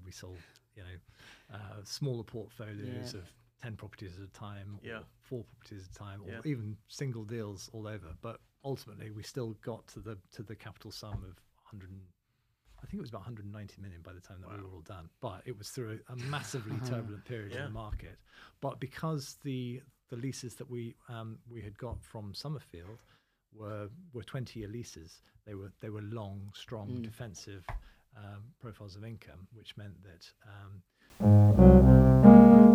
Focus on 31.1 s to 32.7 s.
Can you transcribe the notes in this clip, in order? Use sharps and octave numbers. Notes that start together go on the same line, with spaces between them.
G#2
C2 F#3
C3
G#3 A#3